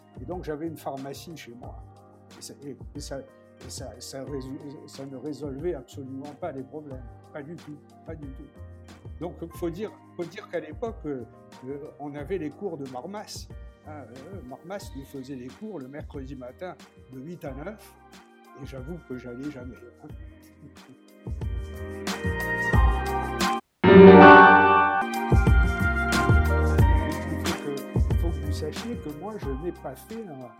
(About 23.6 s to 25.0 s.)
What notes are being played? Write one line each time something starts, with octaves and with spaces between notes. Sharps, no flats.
F#2 G3
D4 F#4 G4 A#4
G5 A5 C#6 D6 F#6